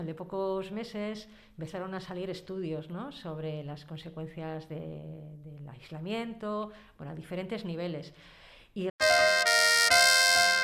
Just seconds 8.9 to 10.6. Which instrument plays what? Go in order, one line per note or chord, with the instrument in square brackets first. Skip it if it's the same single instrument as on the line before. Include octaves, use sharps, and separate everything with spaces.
[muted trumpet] C5 [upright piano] D#5
[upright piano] F5
D#5
[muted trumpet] A#4
[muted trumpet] C5 [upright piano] F5
[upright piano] F5